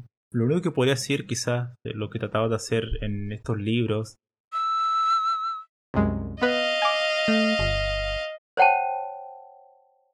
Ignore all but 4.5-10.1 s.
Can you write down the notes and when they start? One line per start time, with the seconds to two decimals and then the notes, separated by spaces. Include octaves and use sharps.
4.53 E6
5.94 C2 F#2 G#3
6.42 B3 B4 D#5 F5
6.82 G#5 D6
7.28 A3
7.59 G1
8.57 C5 C#5 F#5 G5 A5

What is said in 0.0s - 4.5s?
lo único que podría decir quizás lo que trataba de hacer en estos libros,